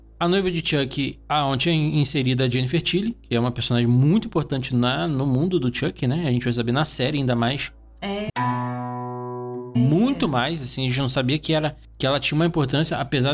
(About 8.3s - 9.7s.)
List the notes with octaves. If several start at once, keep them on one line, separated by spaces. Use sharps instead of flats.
B2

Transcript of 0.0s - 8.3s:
A noiva de Chuck, aonde é inserida a Jennifer Tilly, que é uma personagem muito importante na, no mundo do Chuck, né? A gente vai saber na série, ainda mais É.